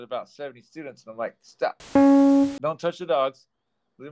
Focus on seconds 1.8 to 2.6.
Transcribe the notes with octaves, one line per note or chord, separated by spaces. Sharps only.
C#4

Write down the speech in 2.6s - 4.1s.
don't touch the dogs, leave